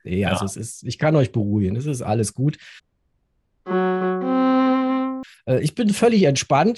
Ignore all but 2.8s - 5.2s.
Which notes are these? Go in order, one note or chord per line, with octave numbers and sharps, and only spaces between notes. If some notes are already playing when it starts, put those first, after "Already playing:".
F#3
C4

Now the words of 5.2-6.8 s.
Äh, ich bin völlig entspannt.